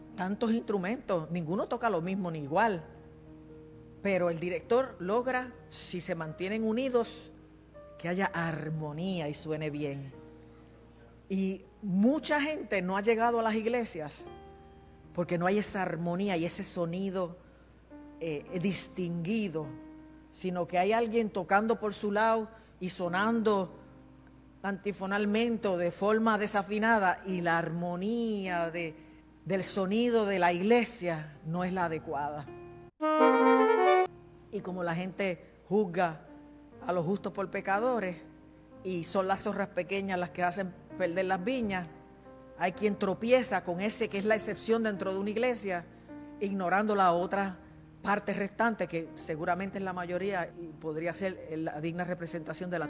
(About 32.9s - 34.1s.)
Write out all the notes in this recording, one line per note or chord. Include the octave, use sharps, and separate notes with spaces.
D#4
C4 A#4
A#4
C4
A#4
A4
A#4
F#4
D5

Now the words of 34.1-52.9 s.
Y como la gente juzga a los justos por pecadores, y son las zorras pequeñas las que hacen perder las viñas. Hay quien tropieza con ese que es la excepción dentro de una iglesia, ignorando la otra parte restante, que seguramente es la mayoría y podría ser la digna representación de la